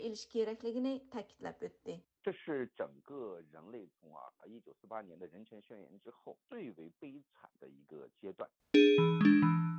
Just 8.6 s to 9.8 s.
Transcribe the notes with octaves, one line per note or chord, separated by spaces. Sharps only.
D4 G#4
E3
G#3 D4
E3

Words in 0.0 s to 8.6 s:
eliş kerakligini təkidləb ötdü. 这是整个人类从啊一九四八年的人权宣言之后最为悲惨的一个阶段。